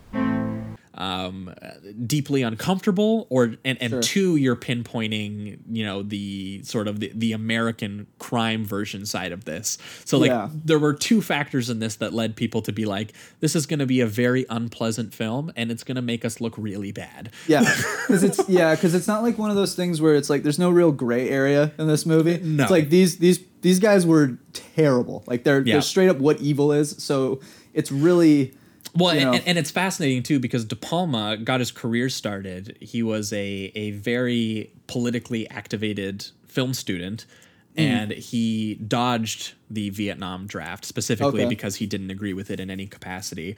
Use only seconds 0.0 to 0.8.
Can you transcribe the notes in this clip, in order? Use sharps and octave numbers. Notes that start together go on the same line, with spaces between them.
A2 E3 A3 C4